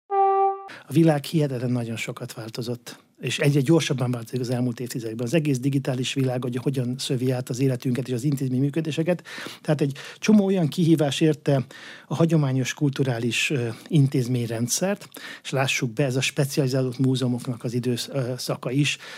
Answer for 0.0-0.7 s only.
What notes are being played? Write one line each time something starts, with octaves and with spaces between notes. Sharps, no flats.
G4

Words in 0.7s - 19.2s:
A világ hihetetlen nagyon sokat változott és egyre gyorsabban változik az elmúlt évtizedekben. Az egész digitális világ, hogy hogyan szövi át az életünket és az intézmény működéseket. Tehát egy csomó olyan kihívás érte a hagyományos kulturális intézményrendszert, és lássuk be, ez a specializálódott múzeumoknak az időszaka is,